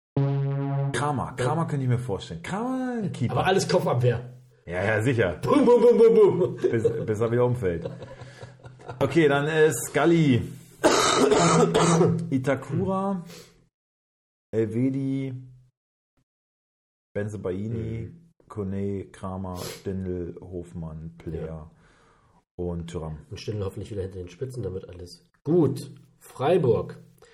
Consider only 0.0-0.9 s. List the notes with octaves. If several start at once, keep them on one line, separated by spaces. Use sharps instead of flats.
C#3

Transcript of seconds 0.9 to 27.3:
Kramer. Kramer könnte ich mir vorstellen. Kramer, ein Keeper. Aber alles Kopfabwehr. ja, ja, sicher. Bum, bum, bum, bum, bum. bis, bis er wieder umfällt. Okay, dann äh, Scully, Itakura, Elvedi, Benzebaini, Kone, Kramer, Stindl, Hofmann, Player und Thuram. Und Stindl hoffentlich wieder hinter den Spitzen, damit alles gut. Freiburg.